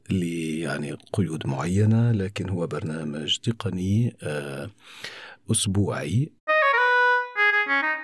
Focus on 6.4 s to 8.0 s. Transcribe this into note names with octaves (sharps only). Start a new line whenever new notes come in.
D#5
C#5
A#4
B4
G#4
G#4
C#4
D#4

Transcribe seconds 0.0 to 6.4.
يعني قيود معينة لكن هو برنامج تقني آه، أسبوعي.